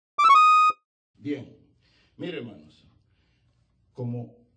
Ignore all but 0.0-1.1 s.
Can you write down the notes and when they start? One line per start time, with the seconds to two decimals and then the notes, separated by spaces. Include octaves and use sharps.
0.19 D6
0.24 E6
0.29 C#6
0.35 D#6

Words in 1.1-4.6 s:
Bien, mire hermanos, como